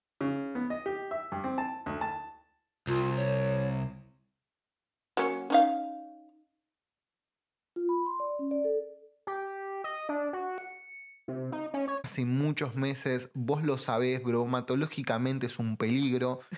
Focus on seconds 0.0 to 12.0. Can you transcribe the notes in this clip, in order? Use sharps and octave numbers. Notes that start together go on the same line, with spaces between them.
C#3
B3
D#5
G4
E5
G2
C4
A5
D2
A5
C2 F4
C#5
F#3 A#3 C#4
C#4 D#4 F5
F4
B5
C6
D5
C#4
D5
A4
G4
D#5
D4
F#4
C#7
C3
D#4
C#4
C#5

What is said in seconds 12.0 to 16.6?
hace muchos meses. Vos lo sabés, bromatológicamente es un peligro,